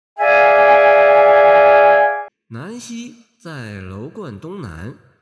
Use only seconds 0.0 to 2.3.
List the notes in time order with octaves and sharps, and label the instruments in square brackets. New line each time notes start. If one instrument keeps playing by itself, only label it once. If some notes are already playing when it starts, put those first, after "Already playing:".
[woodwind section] G#4 D5 E5 F5 G#5